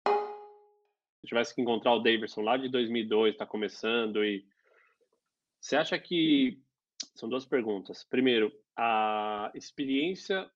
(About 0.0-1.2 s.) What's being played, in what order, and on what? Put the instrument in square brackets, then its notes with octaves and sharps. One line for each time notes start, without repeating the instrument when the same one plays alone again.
[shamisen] G#4